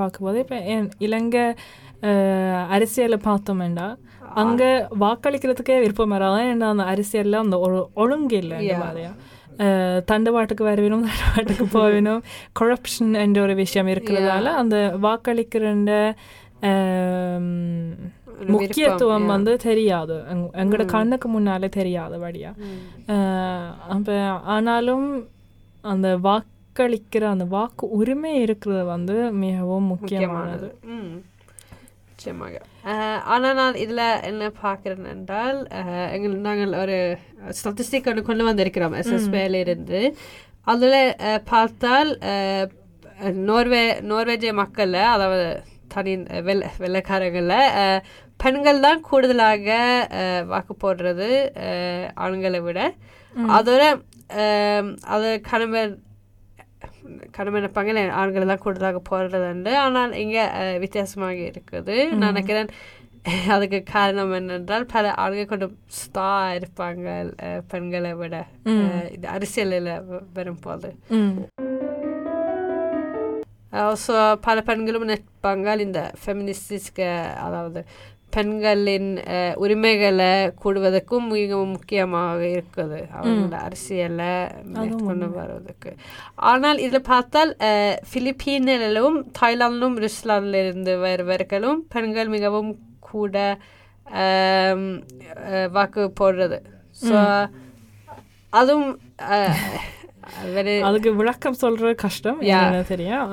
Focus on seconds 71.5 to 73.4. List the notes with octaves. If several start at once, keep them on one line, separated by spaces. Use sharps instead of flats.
C4
D4
D#4
E4
F#4
E4
D#4
A4